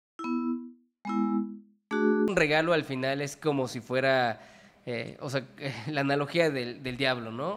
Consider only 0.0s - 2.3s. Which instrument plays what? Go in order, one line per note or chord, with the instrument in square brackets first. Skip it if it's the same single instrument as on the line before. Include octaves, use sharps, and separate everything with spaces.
[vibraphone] E4
B3
G#3 B3 E4
A3 D4 F#4 G#4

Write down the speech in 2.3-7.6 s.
un regalo al final es como si fuera, eh, o sea, la analogía del, del diablo, ¿no?